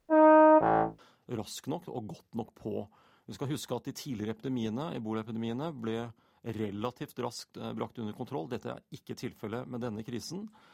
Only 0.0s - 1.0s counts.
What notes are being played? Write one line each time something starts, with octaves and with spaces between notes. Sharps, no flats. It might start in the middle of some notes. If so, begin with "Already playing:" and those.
D#4
A1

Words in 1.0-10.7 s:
raskt nok og godt nok på. Vi skal huske at de tidligere epidemiene, ebolaepidemiene ble relativt raskt uh, brakt under kontroll. Dette er ikke tilfellet med denne krisen.